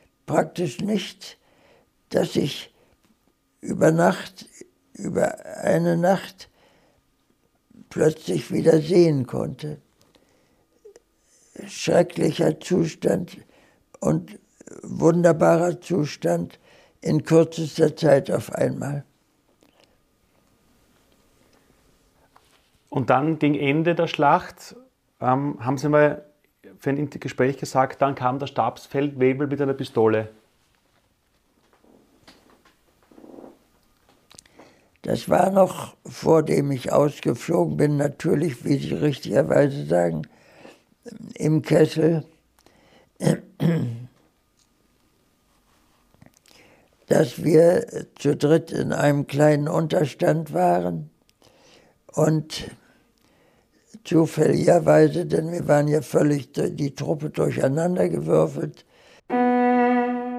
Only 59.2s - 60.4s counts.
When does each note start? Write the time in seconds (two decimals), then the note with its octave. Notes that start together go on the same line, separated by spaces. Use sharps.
59.30 B3